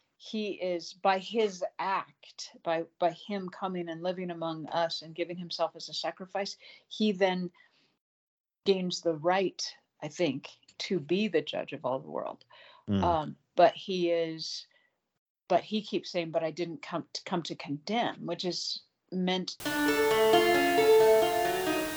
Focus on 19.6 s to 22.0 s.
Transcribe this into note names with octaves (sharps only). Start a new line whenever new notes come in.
D4
A4
A3
F4
C#4
A4
A3
F4
F#3
D#4